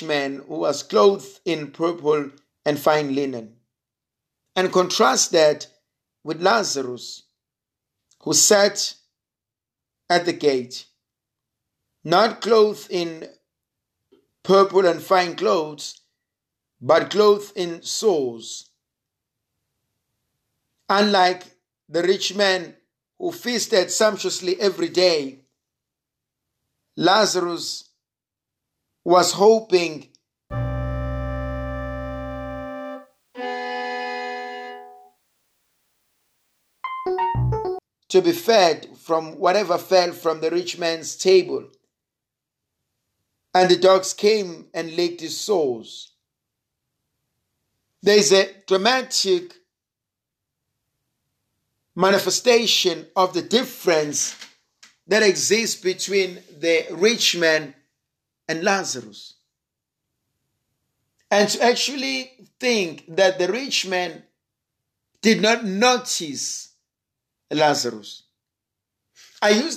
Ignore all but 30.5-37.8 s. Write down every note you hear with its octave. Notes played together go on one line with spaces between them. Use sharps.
B1 C4 D5
B3 G#4
C6
F#4
A#5
B1
A4
F#4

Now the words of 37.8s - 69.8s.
to be fed from whatever fell from the rich man's table. And the dogs came and licked his sores. There is a dramatic manifestation of the difference that exists between the rich man and Lazarus. And to actually think that the rich man did not notice Lazarus. I use